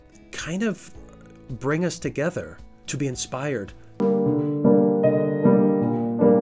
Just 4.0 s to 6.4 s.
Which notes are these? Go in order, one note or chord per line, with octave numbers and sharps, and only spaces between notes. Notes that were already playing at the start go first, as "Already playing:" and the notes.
Already playing: D3 G3 A#3
D3
G3 A#3 D4
D3 D#5
G3 A#3 D4
A#2
G3 A#3 D4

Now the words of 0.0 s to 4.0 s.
kind of bring us together to be inspired,